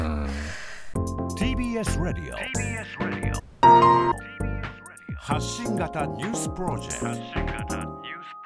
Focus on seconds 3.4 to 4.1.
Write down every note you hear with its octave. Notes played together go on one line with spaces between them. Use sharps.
C3 F3 A#3 A#5
C6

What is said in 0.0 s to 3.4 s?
うん TBS ラディオ